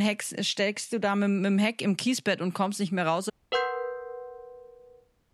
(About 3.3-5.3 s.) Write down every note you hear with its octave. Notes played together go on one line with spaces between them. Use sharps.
A#4 B4 F#5 C6 G6 C7